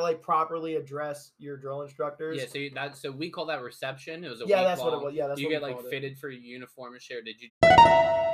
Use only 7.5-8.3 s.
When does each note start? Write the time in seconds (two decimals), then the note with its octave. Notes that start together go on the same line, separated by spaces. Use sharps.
7.63 E5
7.70 F#5
7.78 A#5
7.85 E5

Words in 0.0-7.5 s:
like properly address your drill instructors. yeah. So you, that so we call that reception. It was a yeah, that's what it was. Yeah, that's you what get like called it. fitted for your uniform and share. Did you